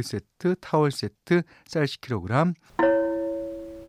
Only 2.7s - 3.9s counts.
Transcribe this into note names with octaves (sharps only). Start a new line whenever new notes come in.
E4 C#5